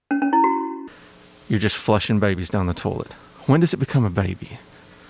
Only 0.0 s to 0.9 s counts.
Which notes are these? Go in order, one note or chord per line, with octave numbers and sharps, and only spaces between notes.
C#4
C#4
E4
F#4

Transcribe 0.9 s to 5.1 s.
You're just flushing babies down the toilet. When does it become a baby?